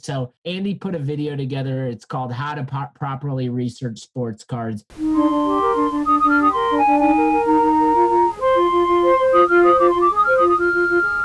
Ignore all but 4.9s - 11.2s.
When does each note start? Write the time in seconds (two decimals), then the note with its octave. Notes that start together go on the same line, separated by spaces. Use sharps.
4.98 D#4
5.13 D4 C6
5.29 D4
5.45 G4
5.59 A#4
5.75 D4
5.91 D4
6.06 D4 D#6
6.18 D4 D#6
6.30 F6
6.37 G4 D#6
6.53 A#4 C6
6.68 D4
6.77 G#5
6.84 D4
6.99 D#4 G#5
7.14 A#4
7.30 A#4
7.46 D#4 A#5
7.62 D#4
7.77 A#4
7.93 F4
8.08 F4
8.23 G#4
8.39 C5 C6
8.55 F4
8.70 F4
8.86 F4
9.01 C5
9.17 C5
9.32 F4 D#6
9.48 F4 F6
9.63 C5 D#6
9.78 F4 D6
9.90 F4 C6
10.02 D6
10.09 G#4 D#6
10.25 C5 F6
10.37 D#6
10.41 F4
10.48 D#6
10.57 F4 F6
10.72 F4
10.87 F4
11.02 G#4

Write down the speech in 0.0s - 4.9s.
So Andy put a video together. It's called How to po- Properly Research Sports Cards.